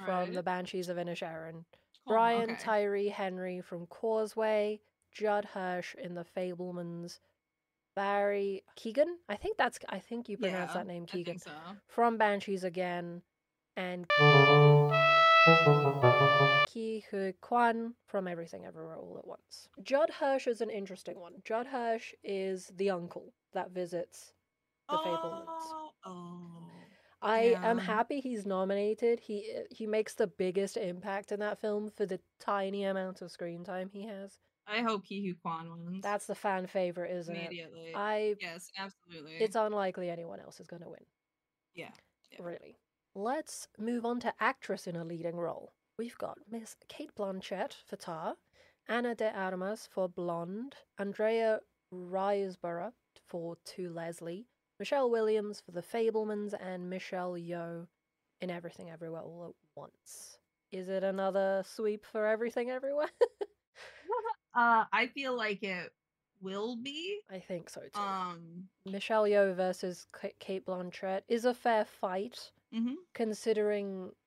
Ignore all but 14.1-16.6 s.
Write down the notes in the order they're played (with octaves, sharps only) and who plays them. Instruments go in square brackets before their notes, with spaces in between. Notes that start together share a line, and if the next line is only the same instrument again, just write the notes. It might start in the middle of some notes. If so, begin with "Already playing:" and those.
Already playing: [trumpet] D5
[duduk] D3
C#3
D3
[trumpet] E5
[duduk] E3
D3
C#3
[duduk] B2 [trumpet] D5
[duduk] C#3
C#3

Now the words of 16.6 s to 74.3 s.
Ke Huy Quan from Everything Everywhere All at Once. Judd Hirsch is an interesting one. Judd Hirsch is the uncle that visits the Fabelmans. Oh, oh. I am happy he's nominated. He he makes the biggest impact in that film for the tiny amount of screen time he has. I hope Ke Quan wins. That's the fan favorite, isn't it? immediately. I yes, absolutely. it's unlikely anyone else is going to win. yeah. Yeah. Really. Let's move on to actress in a leading role. We've got Miss Cate Blanchett for Tar, Ana de Armas for Blonde, Andrea Riseborough for To Leslie, Michelle Williams for The Fabelmans, and Michelle Yeoh in Everything Everywhere All at Once. Is it another sweep for Everything Everywhere? Uh, I feel like it will be. I think so too. Um. Michelle Yeoh versus Cate Blanchett is a fair fight. mhm. considering